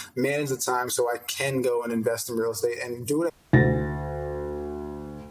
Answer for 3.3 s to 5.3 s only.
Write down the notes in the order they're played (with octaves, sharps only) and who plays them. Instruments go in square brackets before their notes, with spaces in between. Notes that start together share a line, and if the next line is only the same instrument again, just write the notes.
[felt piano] D2 A6 A#6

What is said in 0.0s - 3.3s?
manage the time so I can go and invest in real estate and do it